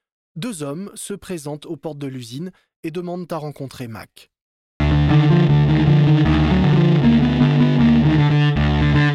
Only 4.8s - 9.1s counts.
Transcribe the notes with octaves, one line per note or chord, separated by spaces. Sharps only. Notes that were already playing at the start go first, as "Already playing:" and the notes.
Already playing: D2
D3
D3 D#3
F3
D2 D3
D#3
D3 F3
D#3
D2 D#3
F#3
D3
F#3
F3
D2 A#3
B3
D3 B3
B3
D2 A#3
D#3
D3
D3
D2
D3
D3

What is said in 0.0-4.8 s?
deux hommes se présentent aux portes de l'usine et demandent à rencontrer Mac.